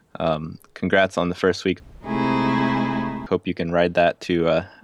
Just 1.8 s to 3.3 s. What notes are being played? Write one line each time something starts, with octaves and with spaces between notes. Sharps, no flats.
C3 G#3 A3 D#4 E4 G#4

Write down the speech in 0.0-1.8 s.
um, congrats on the first week.